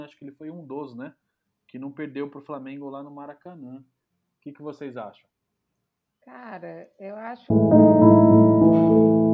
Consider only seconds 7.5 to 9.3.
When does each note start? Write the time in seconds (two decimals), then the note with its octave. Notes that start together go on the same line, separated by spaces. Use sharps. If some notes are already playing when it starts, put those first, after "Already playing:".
Already playing: A2 E3 G#3
7.71 A2 D#4
8.01 A2 E4
8.31 A2
8.61 E3
8.90 A3